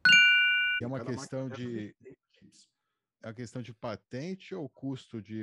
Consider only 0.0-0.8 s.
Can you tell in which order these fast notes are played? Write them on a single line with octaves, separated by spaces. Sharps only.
F#6 F7 D7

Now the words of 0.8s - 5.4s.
E é uma questão de... Chips a questão de patente ou custo de